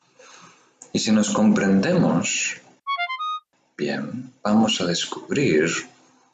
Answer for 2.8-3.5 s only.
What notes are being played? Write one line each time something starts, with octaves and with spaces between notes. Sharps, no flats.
C#6
F5
C6
D#6